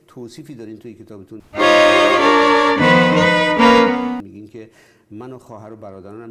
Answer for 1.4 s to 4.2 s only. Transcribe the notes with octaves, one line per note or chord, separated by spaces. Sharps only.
D#4 F4 G4 C5 C#5 D#5
D4 A#4 C#5 D5
D#3 F3 B3 B4 C5
D#4 B4
A#3 C#4 A#4 B4
B3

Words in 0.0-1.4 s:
توصیفی دارین توی کتابتون